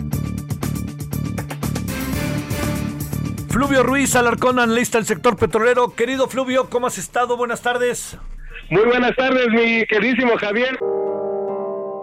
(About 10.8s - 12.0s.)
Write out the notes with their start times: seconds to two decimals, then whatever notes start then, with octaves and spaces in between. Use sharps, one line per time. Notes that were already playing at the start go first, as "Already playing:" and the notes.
Already playing: G#2 C3 D#3 G3 G#4 A#4
11.07 G#2 G3
11.48 C3 G3 C5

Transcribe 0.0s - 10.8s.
Fluvio Ruiz Alarcón, analista del sector petrolero. Querido Fluvio, ¿cómo has estado? Buenas tardes. Muy buenas tardes, mi queridísimo Javier.